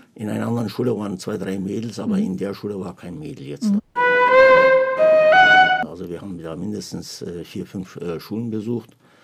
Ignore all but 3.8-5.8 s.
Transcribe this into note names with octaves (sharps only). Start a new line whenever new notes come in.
B4
C5
D#5
F#5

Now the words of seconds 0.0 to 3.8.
In einer anderen Schule waren zwei, drei Mädels, aber Mhm. in der Schule war kein Mädel jetzt.